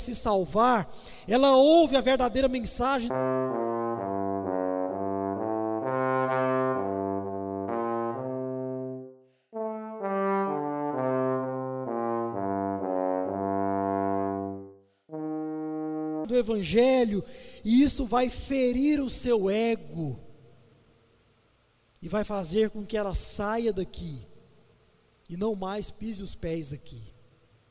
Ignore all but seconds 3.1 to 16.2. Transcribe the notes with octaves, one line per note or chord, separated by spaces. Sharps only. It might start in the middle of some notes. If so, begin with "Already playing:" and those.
Already playing: C3
A#2
G2
F#2
G2
A2
C3
C3
G2
G2
A#2
C3
A3
G3
D3
C3
C3
A#2
G2
F#2
G2
D#3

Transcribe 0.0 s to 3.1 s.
se salvar, ela ouve a verdadeira mensagem